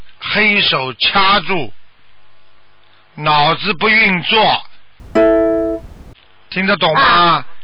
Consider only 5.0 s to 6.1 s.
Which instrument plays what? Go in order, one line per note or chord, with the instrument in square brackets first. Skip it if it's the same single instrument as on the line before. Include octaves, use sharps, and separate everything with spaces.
[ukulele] E4 A4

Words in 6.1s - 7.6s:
听得懂吗？啊